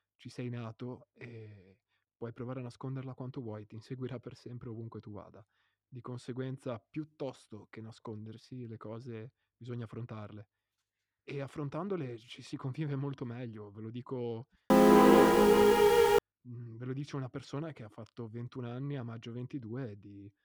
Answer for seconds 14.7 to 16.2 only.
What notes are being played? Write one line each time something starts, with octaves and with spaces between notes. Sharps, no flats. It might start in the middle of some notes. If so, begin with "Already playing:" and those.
Already playing: F3 G#3 C4 E4
G#4 A#4